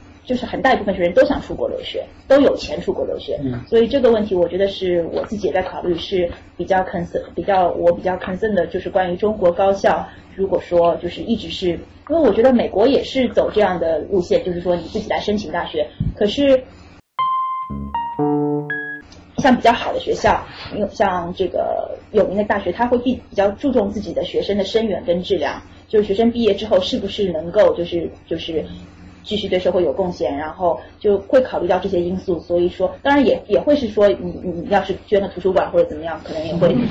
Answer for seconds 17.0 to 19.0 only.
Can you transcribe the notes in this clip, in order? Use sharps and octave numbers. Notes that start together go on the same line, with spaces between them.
C6
C#2
A#5
D3
G#6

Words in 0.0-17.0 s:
就是很大一部分学生都想出国留学，都有钱出国留学。所以这个问题，我觉得是我自己也在考虑，是比较 concern，比较我比较 concern 的就是关于中国高校，如果说就是一直是，因为我觉得美国也是走这样的路线，就是说你自己来申请大学，可是。